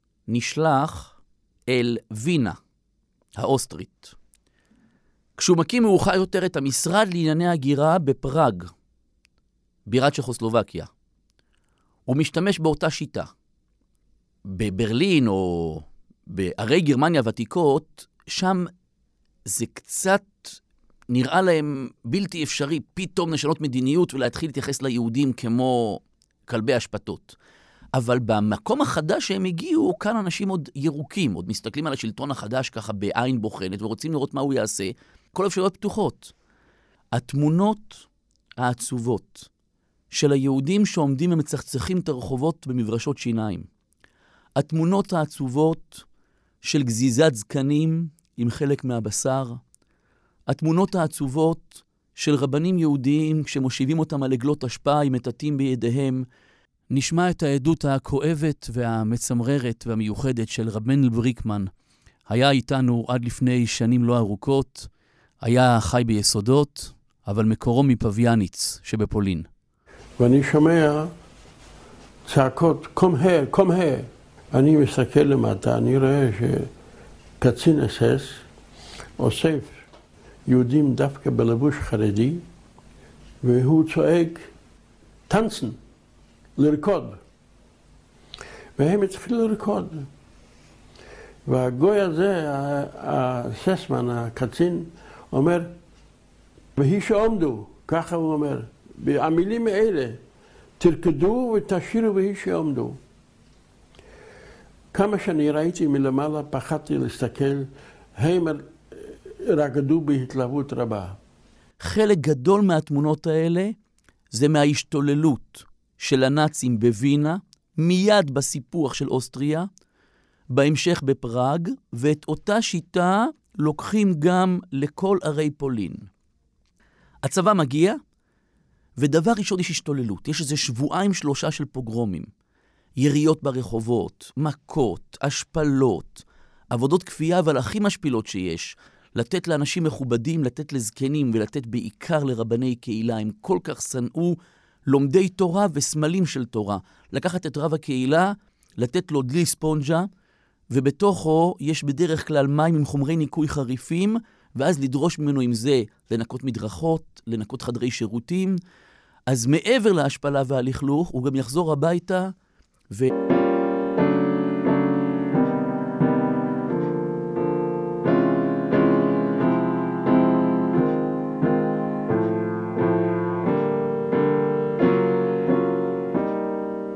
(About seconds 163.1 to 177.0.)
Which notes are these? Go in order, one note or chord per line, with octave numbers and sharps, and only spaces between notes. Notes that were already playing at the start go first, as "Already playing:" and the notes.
Already playing: G3 A#3 C#4 F4
G3 A#3 C#4 F4
C#3 F#3 A3 D4
C#3 F#3 A3 D4
C3 D#3 G3 B3 D#4
C3 D#3 G3 B3 D#4
D3 F3 A#3
D3 F3 A#3
C3 E3 G#3 C#4 F4
C3 E3 G#3 C#4 F4
C3 F3 G#3 C4 E4
C3 F3 G#3 C4 E4
D#3 G#3 C4 F4
D#3 G#3 C4 F4
A2 F3 A3
A2 F3 A3
D3 G3 A#3
D3 G3 A#3
C#3 F#3 A#3 C#4 F4
C#3 F#3 A#3 C#4 F4
G3 A#3 D#4